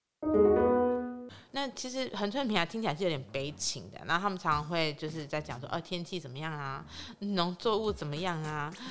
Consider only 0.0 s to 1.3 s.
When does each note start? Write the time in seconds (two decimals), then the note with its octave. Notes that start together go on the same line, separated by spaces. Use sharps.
0.23 D#4
0.34 G#3
0.45 F#4
0.56 B3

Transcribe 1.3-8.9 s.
那其实恒春平啊听起来是有点悲情的，然后他们常常会就是在讲说，哦，天气怎么样啊，农作物怎么样啊，